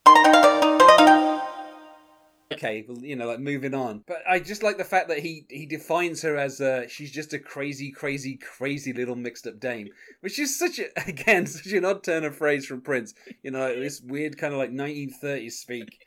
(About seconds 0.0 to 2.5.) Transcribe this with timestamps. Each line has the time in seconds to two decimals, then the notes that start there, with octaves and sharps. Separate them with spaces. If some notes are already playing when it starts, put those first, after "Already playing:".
0.06 D#3 C6
0.15 A#5
0.24 D#4 G5
0.33 F5
0.43 D#3 D5
0.62 D#4
0.80 F3 C5
0.88 D#5
0.98 D#4 F5
1.07 G5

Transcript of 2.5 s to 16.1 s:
okay, well, you know, like moving on. But I just like the fact that he he defines her as uh, she's just a crazy, crazy, crazy little mixed up dame, which is such a again such an odd turn of phrase from Prince. You know, like this weird kind of like 1930s speak.